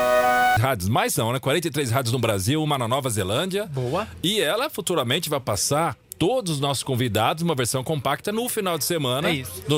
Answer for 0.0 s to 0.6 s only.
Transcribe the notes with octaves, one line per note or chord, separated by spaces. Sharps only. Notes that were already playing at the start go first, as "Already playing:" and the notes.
Already playing: B3 F#4 D#5
F#5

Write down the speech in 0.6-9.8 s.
rádios, mais não, né? 43 rádios no Brasil, uma na Nova Zelândia. Boa. E ela futuramente vai passar todos os nossos convidados uma versão compacta no final de semana É do